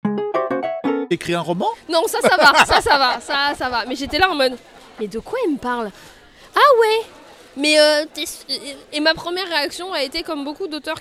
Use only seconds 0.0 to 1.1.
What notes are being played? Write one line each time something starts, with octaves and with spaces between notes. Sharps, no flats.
C#2 G#3
G#4
F#4 G4 C5 D5 E5 G5
A#3 C#4 F#4 C5
C#5 E5 F#5
B3 C#4 F4 A4 A#4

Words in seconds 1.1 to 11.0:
écrit un roman? Non ça ça va ça ça va ça ça va. Mais j'étais là en mode mais de quoi elle me parle? Ah ouais. Mais euh, et ma première réaction a été comme beaucoup d'auteurs